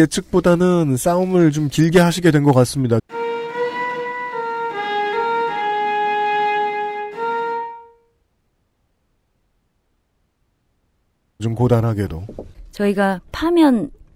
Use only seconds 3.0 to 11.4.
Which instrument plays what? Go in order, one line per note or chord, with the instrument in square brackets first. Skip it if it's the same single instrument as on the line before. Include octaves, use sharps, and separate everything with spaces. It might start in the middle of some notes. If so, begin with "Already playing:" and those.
[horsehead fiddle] A#4
B4
B4
A#4
G#4
A#4
G#4
A#4